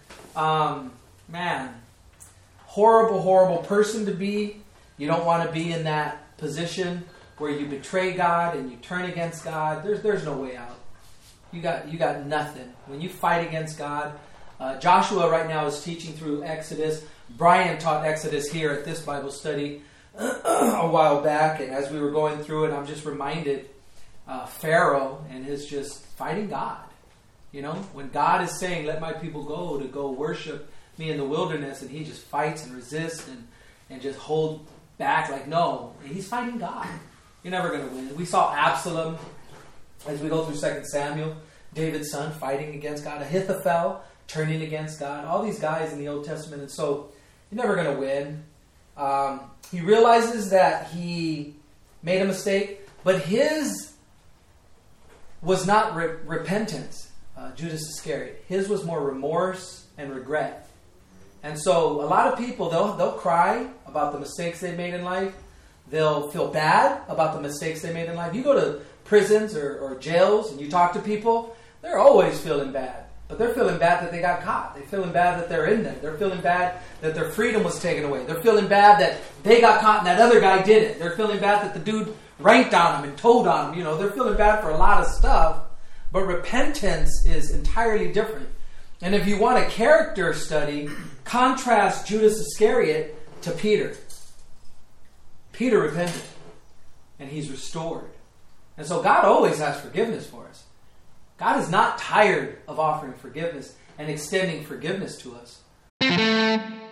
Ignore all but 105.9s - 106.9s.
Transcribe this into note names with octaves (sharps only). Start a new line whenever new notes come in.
C4
F3
A3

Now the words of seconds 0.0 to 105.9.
um, man, horrible, horrible person to be. You don't want to be in that position where you betray God and you turn against God. There's, there's no way out. You got, you got nothing. When you fight against God, uh, Joshua right now is teaching through Exodus. Brian taught Exodus here at this Bible study a while back, and as we were going through it, I'm just reminded uh, Pharaoh and his just fighting God. You know, when God is saying, "Let my people go to go worship me in the wilderness," and he just fights and resists and and just hold back, like no, he's fighting God. You're never going to win. We saw Absalom as we go through Second Samuel, David's son fighting against God, Ahithophel turning against God, all these guys in the Old Testament, and so you're never going to win. Um, he realizes that he made a mistake, but his was not re- repentance, uh, Judas Iscariot. His was more remorse and regret. And so a lot of people, they'll, they'll cry about the mistakes they made in life. They'll feel bad about the mistakes they made in life. You go to prisons or, or jails and you talk to people, they're always feeling bad. But they're feeling bad that they got caught. They're feeling bad that they're in there. They're feeling bad that their freedom was taken away. They're feeling bad that they got caught and that other guy did it. They're feeling bad that the dude ranked on them and told on them. You know, they're feeling bad for a lot of stuff. But repentance is entirely different. And if you want a character study, contrast Judas Iscariot to Peter. Peter repented and he's restored. And so God always has forgiveness for us. God is not tired of offering forgiveness and extending forgiveness to us.